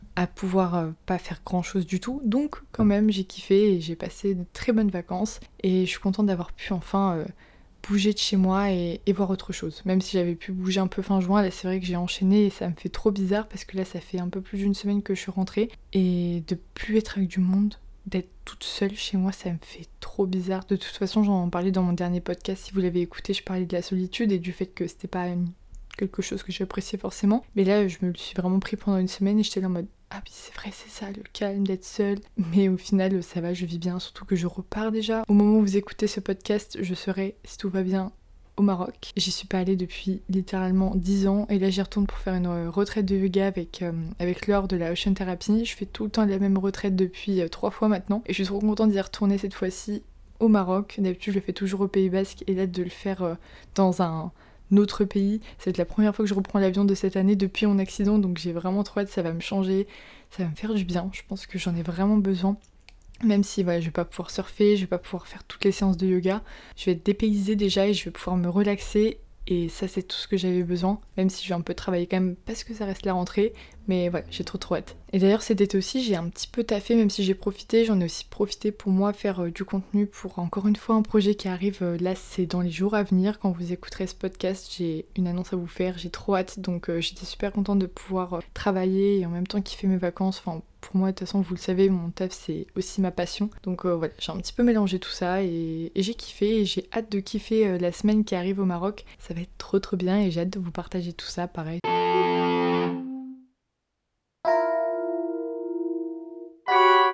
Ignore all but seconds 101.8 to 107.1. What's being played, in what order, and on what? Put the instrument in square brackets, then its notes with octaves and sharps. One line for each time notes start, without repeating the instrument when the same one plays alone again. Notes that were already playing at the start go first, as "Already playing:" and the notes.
[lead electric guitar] F3 A4
[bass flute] F#4
C4
[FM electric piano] E4 F4 A#4
[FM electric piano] F#4 F#5 [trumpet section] G4 C#5 B5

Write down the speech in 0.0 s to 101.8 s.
pouvoir euh, pas faire grand chose du tout. Donc quand même j'ai kiffé et j'ai passé de très bonnes vacances et je suis contente d'avoir pu enfin euh, bouger de chez moi et, voir autre chose. Même si j'avais pu bouger un peu fin juin, là c'est vrai que j'ai enchaîné et ça me fait trop bizarre parce que là ça fait un peu plus d'une semaine que je suis rentrée et de plus être avec du monde, d'être toute seule chez moi, ça me fait trop bizarre. De toute façon, j'en parlais dans mon dernier podcast, si vous l'avez écouté, je parlais de la solitude et du fait que c'était pas quelque chose que j'appréciais forcément. Mais là, je me suis vraiment pris pendant une semaine et j'étais là en mode ah oui c'est vrai c'est ça le calme d'être seule mais au final ça va je vis bien surtout que je repars déjà au moment où vous écoutez ce podcast je serai si tout va bien au Maroc. J'y suis pas allée depuis littéralement 10 ans et là j'y retourne pour faire une euh, retraite de yoga avec, euh, avec Laure de la Ocean Therapy. Je fais tout le temps la même retraite depuis 3 euh, fois maintenant et je suis trop contente d'y retourner cette fois-ci au Maroc. D'habitude je le fais toujours au Pays Basque et là de le faire dans un autre pays. C'est la première fois que je reprends l'avion de cette année depuis mon accident, donc j'ai vraiment trop hâte, ça va me changer, ça va me faire du bien. Je pense que j'en ai vraiment besoin. Même si voilà, je vais pas pouvoir surfer, je vais pas pouvoir faire toutes les séances de yoga, je vais être dépaysée déjà et je vais pouvoir me relaxer et ça, c'est tout ce que j'avais besoin, même si je vais un peu travailler quand même parce que ça reste la rentrée. Mais voilà, j'ai trop trop hâte. Et d'ailleurs, cet été aussi, j'ai un petit peu taffé, même si j'ai profité. J'en ai aussi profité pour moi faire euh, du contenu pour encore une fois un projet qui arrive. Euh, là, c'est dans les jours à venir. Quand vous écouterez ce podcast, j'ai une annonce à vous faire. J'ai trop hâte. Donc, euh, j'étais super contente de pouvoir travailler et en même temps kiffer mes vacances. Enfin, pour moi, de toute façon, vous le savez, mon taf, c'est aussi ma passion. Donc voilà, j'ai un petit peu mélangé tout ça et, j'ai kiffé et j'ai hâte de kiffer la semaine qui arrive au Maroc. Ça va être trop trop bien et j'ai hâte de vous partager tout ça, pareil,